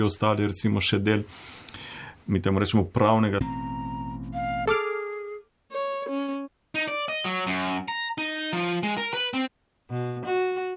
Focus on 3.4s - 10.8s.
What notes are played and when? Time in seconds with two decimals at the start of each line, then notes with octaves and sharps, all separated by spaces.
3.41 A1 B2 C4 A#5
4.34 F5
4.67 G#4 A4 D6 F6
5.72 C#5
6.09 C#4
6.75 D#4
6.88 D5
7.08 D#5
7.24 F#3
7.47 F#2
7.88 A#5
8.18 D#4
8.53 F3
8.83 G#3
8.97 A#4
9.14 B4
9.34 C4
9.90 B2
10.26 F#4